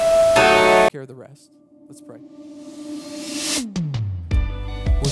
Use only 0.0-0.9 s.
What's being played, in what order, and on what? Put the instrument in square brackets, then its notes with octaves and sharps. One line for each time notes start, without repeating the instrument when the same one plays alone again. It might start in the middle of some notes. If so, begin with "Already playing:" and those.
Already playing: [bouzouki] E5
F#3 A3 D#4